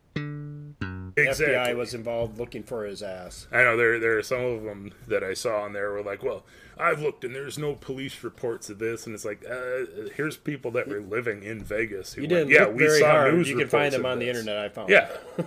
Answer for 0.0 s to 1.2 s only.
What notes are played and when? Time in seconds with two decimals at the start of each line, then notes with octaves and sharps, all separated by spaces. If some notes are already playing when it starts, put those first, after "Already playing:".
0.16 D3
0.81 F#2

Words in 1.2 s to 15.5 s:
Exactly. FBI was involved looking for his ass. I know there there are some of them that I saw on there were like, well, I've looked and there's no police reports of this, and it's like, uh, here's people that were living in Vegas who You didn't yeah, look we saw hard. news You can find them on the internet. I found. Yeah,